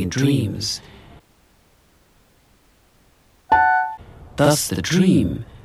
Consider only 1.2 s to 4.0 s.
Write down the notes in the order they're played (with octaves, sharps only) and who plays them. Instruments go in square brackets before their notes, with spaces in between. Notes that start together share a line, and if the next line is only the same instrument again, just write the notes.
[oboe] F#5 [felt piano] A5